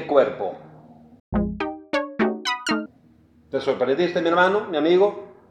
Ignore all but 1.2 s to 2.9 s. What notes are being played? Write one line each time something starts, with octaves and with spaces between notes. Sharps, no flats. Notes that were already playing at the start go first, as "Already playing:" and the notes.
A1 F2 G#3
D#4 G4 G5
D4 C#5
A3 C#4 D#4 F#4 G4
F#5 B5 D#6
A3 D#4 F6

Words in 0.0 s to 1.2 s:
cuerpo.